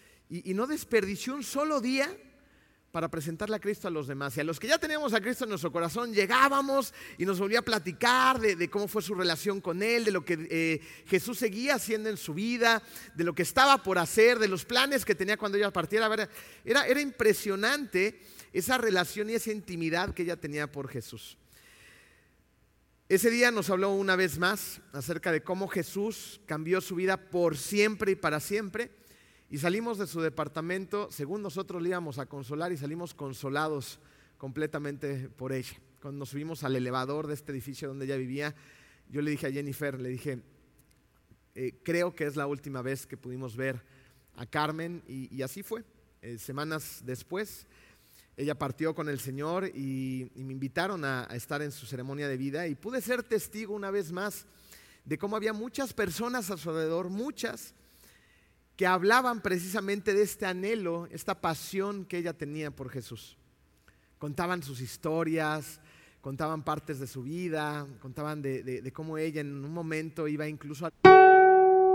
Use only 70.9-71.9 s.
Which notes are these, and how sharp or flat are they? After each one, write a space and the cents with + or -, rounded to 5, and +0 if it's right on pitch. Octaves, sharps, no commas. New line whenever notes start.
F#4 +35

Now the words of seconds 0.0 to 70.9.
y no desperdició un solo día para presentarle a Cristo a los demás. Y a los que ya teníamos a Cristo en nuestro corazón, llegábamos y nos volvía a platicar de, cómo fue su relación con Él, de lo que eh, Jesús seguía haciendo en su vida, de lo que estaba por hacer, de los planes que tenía cuando ella partiera. Era, era impresionante esa relación y esa intimidad que ella tenía por Jesús. Ese día nos habló una vez más acerca de cómo Jesús cambió su vida por siempre y para siempre y salimos de su departamento, según nosotros le íbamos a consolar y salimos consolados completamente por ella. Cuando nos subimos al elevador de este edificio donde ella vivía, yo le dije a Jennifer, le dije, eh, creo que es la última vez que pudimos ver a Carmen y, así fue. Eh, semanas después, ella partió con el Señor y, me invitaron a, a estar en su ceremonia de vida y pude ser testigo una vez más de cómo había muchas personas a su alrededor, muchas, que hablaban precisamente de este anhelo, esta pasión que ella tenía por Jesús. Contaban sus historias, contaban partes de su vida, contaban de, cómo ella en un momento iba incluso a